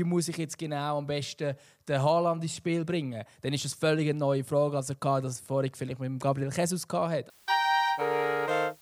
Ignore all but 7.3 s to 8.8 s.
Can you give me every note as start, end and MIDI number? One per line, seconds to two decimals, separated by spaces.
7.48 7.94 79
7.48 7.94 82
7.98 8.44 50
7.98 8.44 68
7.98 8.44 70
8.48 8.68 51
8.48 8.68 69
8.48 8.68 72
8.48 8.68 77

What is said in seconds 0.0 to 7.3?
muss ich jetzt genau am besten den Haaland ins Spiel bringen, dann ist das völlig eine neue Frage, als er hatte, das vorher vielleicht mit Gabriel Jesus hatte.